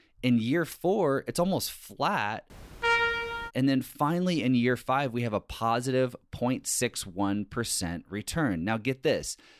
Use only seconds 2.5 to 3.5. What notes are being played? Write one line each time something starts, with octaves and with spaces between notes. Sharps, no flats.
A#4